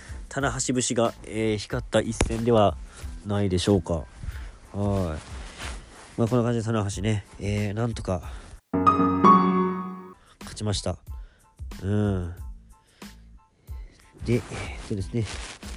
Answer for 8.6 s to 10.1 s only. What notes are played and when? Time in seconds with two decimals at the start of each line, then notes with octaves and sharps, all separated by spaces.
8.73 F#2
8.87 D#6
8.99 F#2
9.24 F#3 C#6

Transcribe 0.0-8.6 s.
棚橋節が、えー、光った一戦ではないでしょうか。はい。まあこんな感じで棚橋ね、えー、なんとか